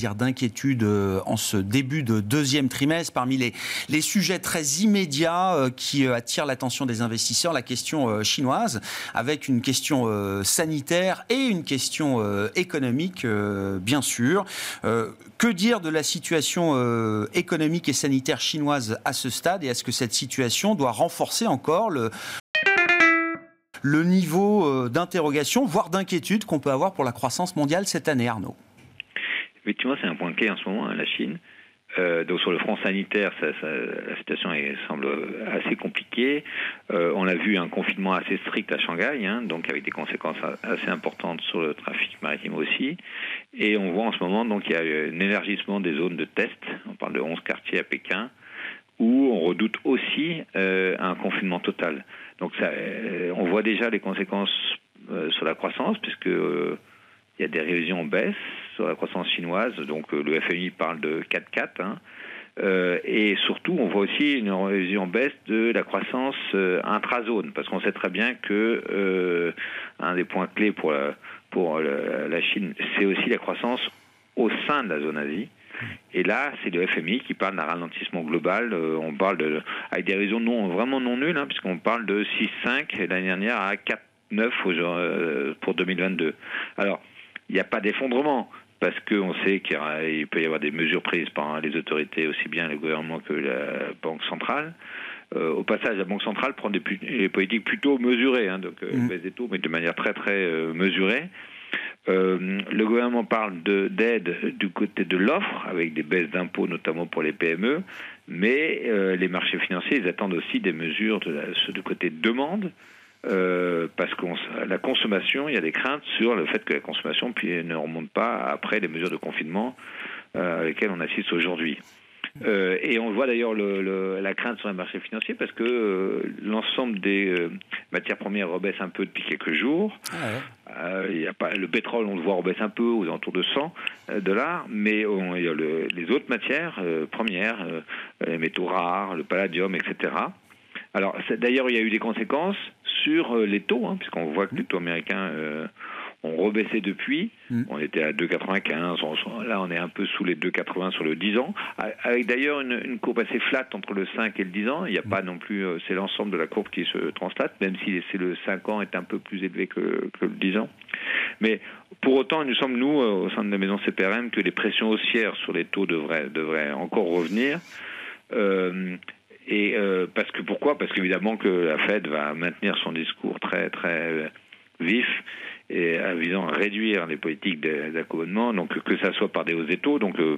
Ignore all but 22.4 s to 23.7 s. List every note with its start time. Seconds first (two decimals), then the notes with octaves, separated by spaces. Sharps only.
22.55 D#5
22.66 G4
22.78 F4
22.89 F4
23.00 E4